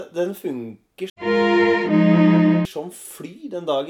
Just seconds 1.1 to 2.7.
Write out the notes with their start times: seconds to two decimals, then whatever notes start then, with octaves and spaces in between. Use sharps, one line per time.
1.20 G#3 F4 A#4
1.88 F3 G#3 D#4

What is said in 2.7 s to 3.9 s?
som fly den dag